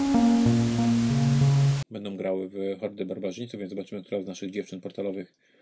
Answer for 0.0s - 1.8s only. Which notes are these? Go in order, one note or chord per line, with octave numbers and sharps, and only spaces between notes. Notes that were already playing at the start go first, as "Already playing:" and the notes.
Already playing: C#4
A#3
A#2
A#3
C#3
C#3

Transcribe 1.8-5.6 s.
Będą grały w hordy barbarzyńców, więc zobaczymy, która z naszych dziewczyn portalowych